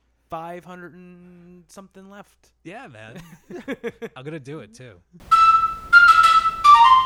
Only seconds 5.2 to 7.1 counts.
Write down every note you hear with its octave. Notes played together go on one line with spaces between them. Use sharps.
E6
F6
E6
E6
D6
A#5
C6